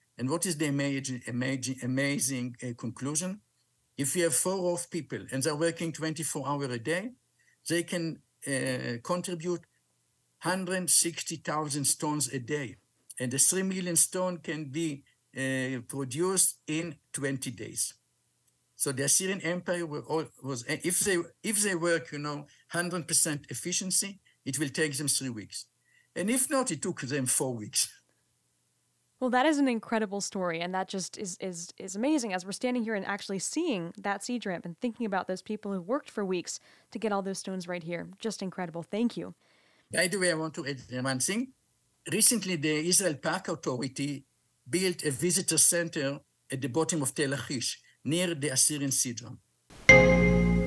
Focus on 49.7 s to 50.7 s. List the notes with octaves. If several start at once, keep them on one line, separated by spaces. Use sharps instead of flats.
A#1 C3 G#4 C5 C7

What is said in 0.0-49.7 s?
And what is the amazing, amazing, amazing uh, conclusion? If you have four of people and they're working 24 hours a day, they can uh, contribute 160,000 stones a day. And the 3 million stone can be uh, produced in 20 days. So the Assyrian Empire was, if they if they work, you know, 100% efficiency, it will take them three weeks, and if not, it took them four weeks. Well, that is an incredible story, and that just is is is amazing. As we're standing here and actually seeing that siege ramp and thinking about those people who worked for weeks to get all those stones right here, just incredible. Thank you. By the way, I want to add one thing. Recently, the Israel Park Authority built a visitor center at the bottom of Tel Lachish near the Assyrian siege ramp.